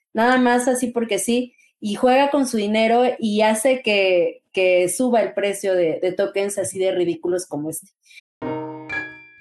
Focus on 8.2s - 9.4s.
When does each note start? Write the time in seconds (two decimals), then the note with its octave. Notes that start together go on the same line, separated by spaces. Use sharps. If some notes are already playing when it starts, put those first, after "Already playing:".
8.42 C3 D#4 A#4
8.89 G#6 D7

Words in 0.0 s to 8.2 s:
nada más así porque sí, y juega con su dinero y hace que, suba el precio de, de tokens así de ridículos como este.